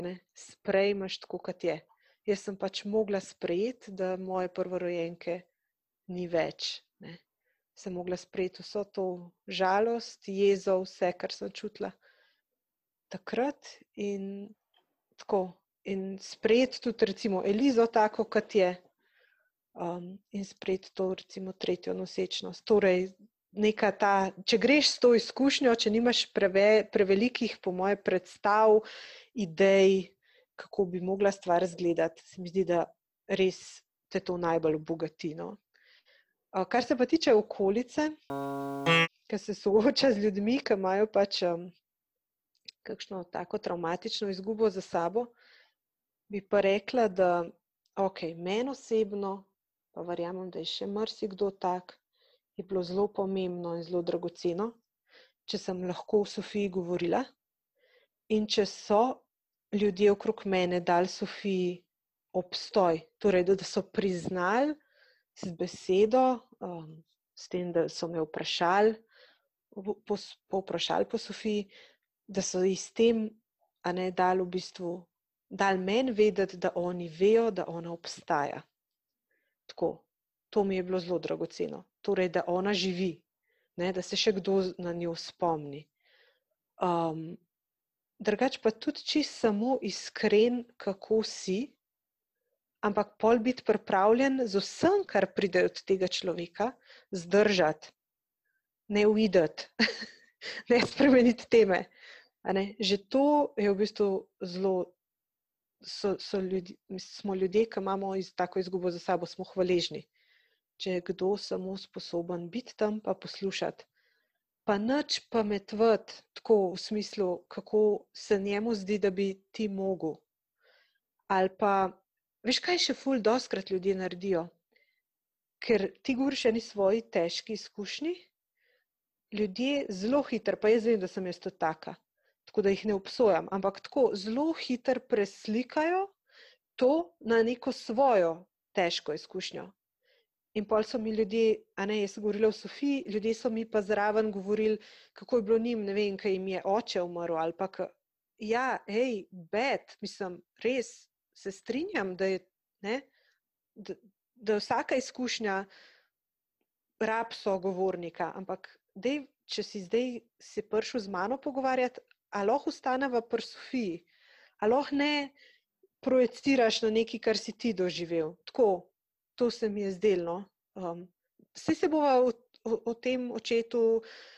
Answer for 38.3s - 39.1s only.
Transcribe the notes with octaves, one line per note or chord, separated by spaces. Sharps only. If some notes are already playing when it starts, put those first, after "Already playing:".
Already playing: C#3
E3